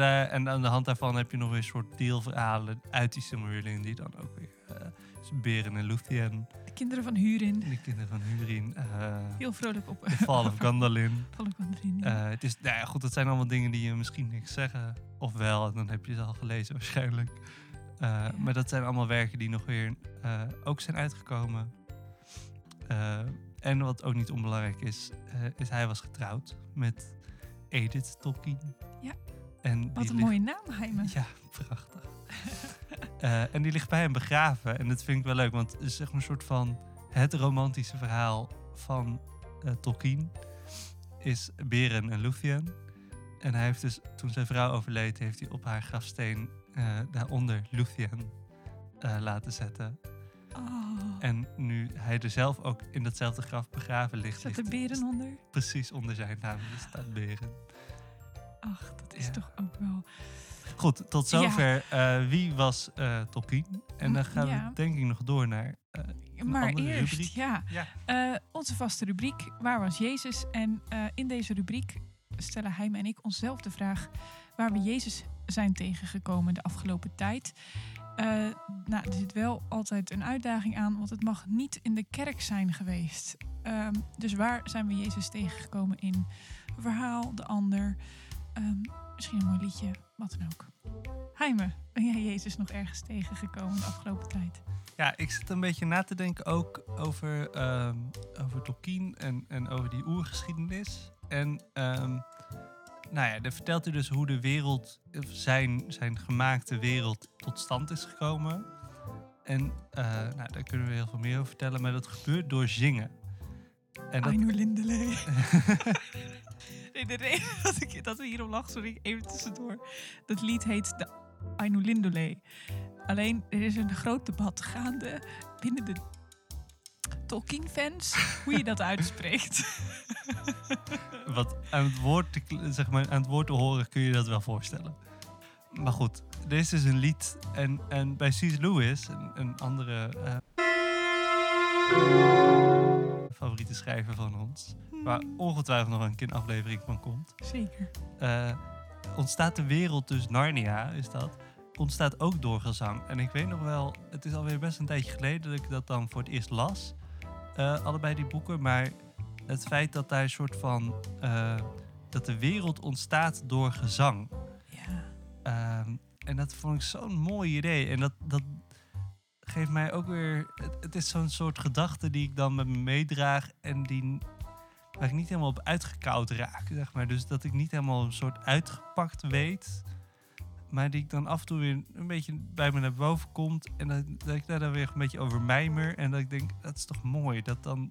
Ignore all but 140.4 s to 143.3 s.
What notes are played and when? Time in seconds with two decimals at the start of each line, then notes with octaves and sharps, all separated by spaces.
140.58 F4 E5
141.90 C#3 E3 F#4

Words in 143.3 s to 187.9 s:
favoriete schrijver van ons, waar ongetwijfeld nog een keer een aflevering van komt, Zeker. eh, ontstaat de wereld, dus Narnia is dat, ontstaat ook door gezang. En ik weet nog wel, het is alweer best een tijdje geleden dat ik dat dan voor het eerst las, eh, allebei die boeken. Maar het feit dat daar een soort van, dat de wereld ontstaat door gezang. Ja. Ehm, en dat vond ik zo'n mooi idee. En dat, dat geeft mij ook weer. Het, het is zo'n soort gedachte die ik dan met me meedraag. En die, waar ik niet helemaal op uitgekoud raak. Zeg maar. Dus dat ik niet helemaal een soort uitgepakt weet. Maar die ik dan af en toe weer een beetje bij me naar boven komt. En dat, dat ik daar dan weer een beetje over mijmer. En dat ik denk, dat is toch mooi. Dat dan